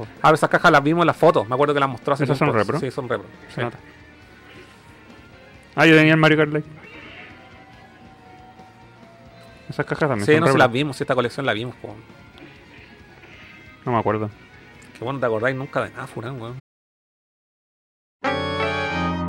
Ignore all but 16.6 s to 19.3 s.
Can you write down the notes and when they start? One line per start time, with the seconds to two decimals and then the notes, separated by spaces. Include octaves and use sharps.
18.24 F#2 D3 C4 C#4 G4 C#5
18.60 C#4 G#4 A4 E5 G5
18.90 F2 D#4 D#5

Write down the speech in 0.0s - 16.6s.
Ah, esas cajas las vimos en las fotos. Me acuerdo que las mostró hace ¿Esas son repro? Sí, son repro. Sí. Ah, yo tenía el Mario Kart Live. Esas cajas también Sí, no se re- las vimos. Esta colección la vimos. po. No me acuerdo. Que bueno, te acordáis nunca de nada, Furán, weón.